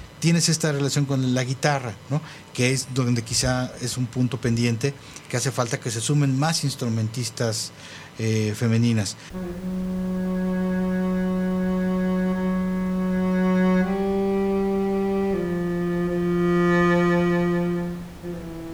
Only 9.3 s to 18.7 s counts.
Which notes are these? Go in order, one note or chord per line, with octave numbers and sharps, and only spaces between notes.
F#3
F3
F#3
F#3
G3
F3
F3
F3
E3